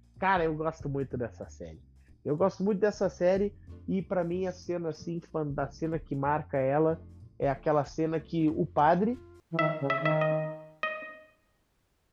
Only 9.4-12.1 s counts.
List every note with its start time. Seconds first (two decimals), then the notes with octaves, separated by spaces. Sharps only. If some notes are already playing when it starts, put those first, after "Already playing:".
9.51 E3
9.59 D#3 E5
9.80 C#3
9.90 E5
10.00 D#3
10.05 E5
10.21 D#5
10.83 D#5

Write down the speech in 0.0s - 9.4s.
Cara, eu gosto muito dessa série. Eu gosto muito dessa série e pra mim a cena assim, da cena que marca ela é aquela cena que o padre